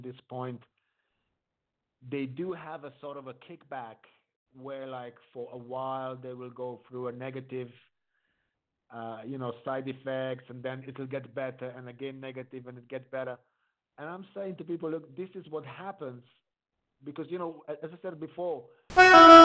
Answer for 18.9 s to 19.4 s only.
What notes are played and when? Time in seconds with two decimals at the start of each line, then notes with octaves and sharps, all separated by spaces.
18.98 F#4
19.13 E4
19.28 E4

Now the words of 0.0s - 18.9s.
this point, they do have a sort of a kickback where, like, for a while they will go through a negative, uh, you know, side effects, and then it'll get better, and again negative, and it gets better. And I'm saying to people, look, this is what happens because you know, as I said before,